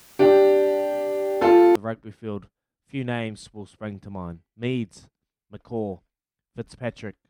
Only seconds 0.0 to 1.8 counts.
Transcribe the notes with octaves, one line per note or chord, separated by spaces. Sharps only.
D4 G4
F4 A4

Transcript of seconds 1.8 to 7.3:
the rugby field, few names will spring to mind. Meads, McCaw, Fitzpatrick,